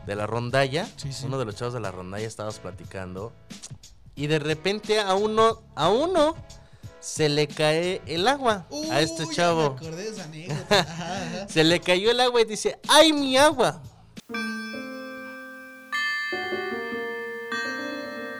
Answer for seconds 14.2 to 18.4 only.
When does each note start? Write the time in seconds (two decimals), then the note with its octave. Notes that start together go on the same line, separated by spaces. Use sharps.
14.29 A#3
14.33 A3 D6 G6 D7
14.73 C4
15.93 D6 A6 C7 G7
16.32 F#4
16.42 G4
16.52 F#4
16.71 A#3
16.92 A#3
17.52 A#3 D6 G6 A#6
17.65 C4
17.78 D4
17.91 D4
18.04 C4
18.17 A#3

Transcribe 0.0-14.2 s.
de la rondalla, Sí, sí. uno de los chavos de la rondalla estabas platicando y de repente a uno a uno se le cae el agua a este chavo. Me acordé de esa anécdota. Ajá, ajá. Se le cayó el agua y dice, "Ay, mi agua."